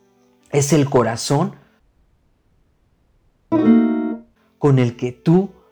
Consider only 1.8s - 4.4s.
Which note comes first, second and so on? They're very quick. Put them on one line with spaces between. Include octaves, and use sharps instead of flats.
E4 D#4 F#4 A3 A#3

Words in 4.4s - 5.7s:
con el que tú